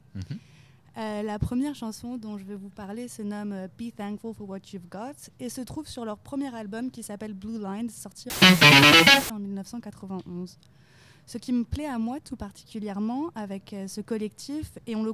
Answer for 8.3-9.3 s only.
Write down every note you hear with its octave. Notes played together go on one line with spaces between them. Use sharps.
F#3
D3
C#3
D3
E3
C#4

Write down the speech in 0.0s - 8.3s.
Mhm. Euh, la première chanson dont je vais vous parler se nomme euh, Be Thankful for What You've Got et se trouve sur leur premier album qui s'appelle Blue Lines, sorti